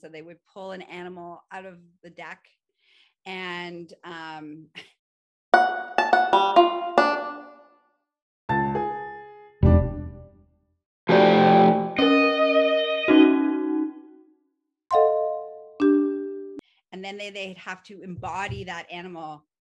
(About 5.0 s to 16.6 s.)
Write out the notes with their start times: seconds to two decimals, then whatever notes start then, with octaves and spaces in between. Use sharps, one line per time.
5.54 F#5
5.98 A5
6.13 F#5
6.33 G3
6.56 F4
6.98 D4
8.49 C#2 A5 A6
8.75 G#4
9.63 E1 G3 D4
11.09 F3 A3 F#4 G4 D5
11.99 C#4 A#4 D#5
13.08 C#4 D#4 F#4
14.91 A4 D#5 F5 F#5 C6
15.80 D4 G4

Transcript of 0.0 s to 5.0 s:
So they would pull an animal out of the deck and um,